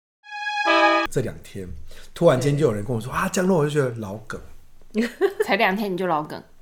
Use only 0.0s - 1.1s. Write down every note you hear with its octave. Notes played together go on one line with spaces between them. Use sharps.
G#5
E4 G4 D#5